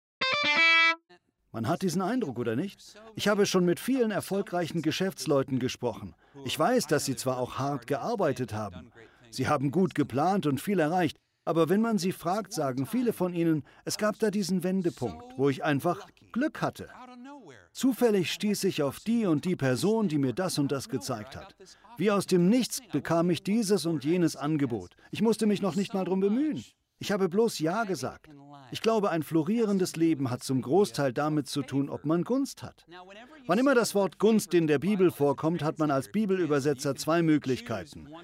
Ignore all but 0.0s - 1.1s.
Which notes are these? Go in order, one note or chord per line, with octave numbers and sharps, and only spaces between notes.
C5
D5
D4
E4